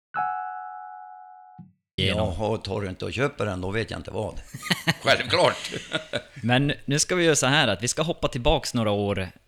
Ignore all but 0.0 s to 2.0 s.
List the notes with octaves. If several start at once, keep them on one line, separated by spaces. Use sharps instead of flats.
F#5 G#5 E6 F#6